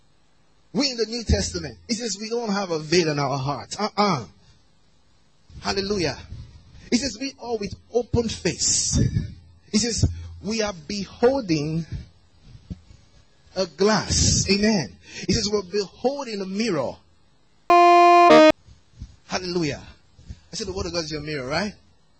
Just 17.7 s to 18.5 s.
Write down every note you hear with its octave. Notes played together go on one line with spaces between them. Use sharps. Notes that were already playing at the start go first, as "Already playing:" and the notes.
Already playing: F4
A#3 D#4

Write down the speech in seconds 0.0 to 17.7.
we in the New Testament, he says, we don't have a veil in our hearts. Uh-uh. Hallelujah. He says, we all with open face. He says, we are beholding a glass. Amen. He says, we're beholding a mirror.